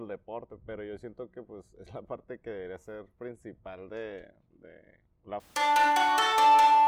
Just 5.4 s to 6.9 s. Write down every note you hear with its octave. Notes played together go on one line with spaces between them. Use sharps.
D4
D4
F#4
A4
D4
D4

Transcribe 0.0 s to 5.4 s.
el deporte, pero yo siento que pues es la parte que debería ser principal de, de la